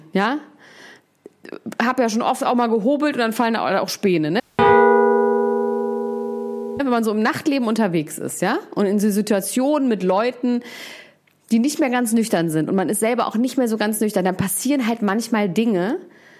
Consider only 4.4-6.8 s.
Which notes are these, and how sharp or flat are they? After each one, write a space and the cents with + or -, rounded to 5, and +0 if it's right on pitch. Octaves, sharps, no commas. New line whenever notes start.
A#3 -10 G#4 -35 B4 -20